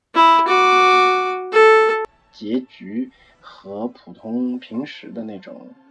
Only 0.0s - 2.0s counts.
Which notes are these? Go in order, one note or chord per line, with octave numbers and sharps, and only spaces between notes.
E4
F#4 D6
A4